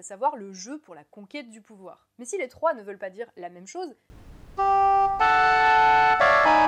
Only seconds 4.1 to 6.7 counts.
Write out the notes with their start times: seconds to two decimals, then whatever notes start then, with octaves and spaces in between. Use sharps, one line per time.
4.58 G4
5.20 A4 F#5 A5
6.20 C#5 D5 E5 F5
6.45 D#4 G#5 B5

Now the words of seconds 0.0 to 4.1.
savoir le jeu pour la conquête du pouvoir. Mais si les trois ne veulent pas dire la même chose,